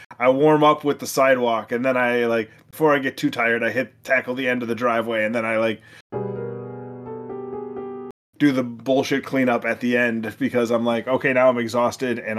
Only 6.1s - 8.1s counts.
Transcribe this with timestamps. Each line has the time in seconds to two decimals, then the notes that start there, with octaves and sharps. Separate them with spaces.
6.12 B2 G3 B3 G#4
6.36 A#4
7.06 A4
7.29 G4
7.53 G#4
7.76 G4